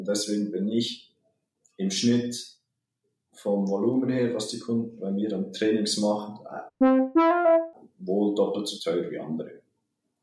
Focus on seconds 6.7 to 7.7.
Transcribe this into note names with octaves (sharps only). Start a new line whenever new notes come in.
C4
E4
F4
E4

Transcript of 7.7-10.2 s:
wohl doppelt so teuer wie andere.